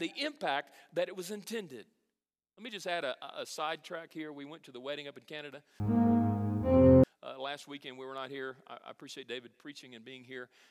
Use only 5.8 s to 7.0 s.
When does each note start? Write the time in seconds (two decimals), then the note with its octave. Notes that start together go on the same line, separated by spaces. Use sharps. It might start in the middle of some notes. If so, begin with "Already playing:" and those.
Already playing: G#2
5.88 A#3
6.63 F2 C3 C4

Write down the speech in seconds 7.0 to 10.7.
uh, last weekend. We were not here. I, I, appreciate David preaching and being here.